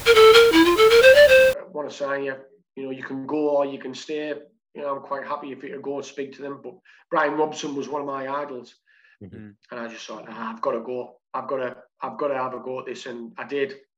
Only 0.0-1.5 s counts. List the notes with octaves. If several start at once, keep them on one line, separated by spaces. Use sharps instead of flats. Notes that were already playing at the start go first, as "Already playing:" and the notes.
A#4
A4
A#4
E4
F4
A4
A#4
C5
D5
C5